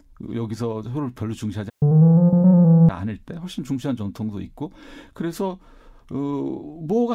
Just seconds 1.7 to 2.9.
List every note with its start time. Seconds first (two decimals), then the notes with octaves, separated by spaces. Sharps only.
1.82 D3
1.91 D#3
2.01 E3
2.17 F3
2.32 F3
2.44 F#3
2.54 F3
2.64 E3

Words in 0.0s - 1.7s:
여기서 효를 별로 중시하지